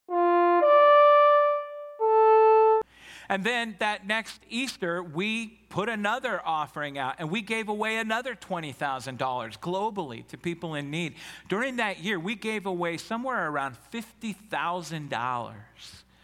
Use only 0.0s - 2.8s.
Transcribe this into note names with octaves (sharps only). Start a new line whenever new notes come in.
F4
D5
A4